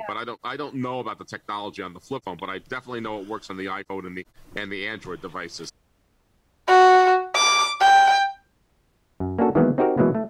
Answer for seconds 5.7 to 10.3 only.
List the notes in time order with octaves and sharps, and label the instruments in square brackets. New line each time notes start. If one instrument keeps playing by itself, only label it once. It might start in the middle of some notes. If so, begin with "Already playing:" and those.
[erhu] F#4
D6
G5
[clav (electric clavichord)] F#2
A#3 C#4 D4 F#4 A4
D#3 E3 F#3 G#3 A#3 B3
C4 D#4 F#4 G4 A#4
B2 E3 F#3 G#3 A#3 B3
A3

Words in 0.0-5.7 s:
Yeah. But I don't, I don't know about the technology on the flip phone, but I definitely know it works on the iPhone and the and the Android devices.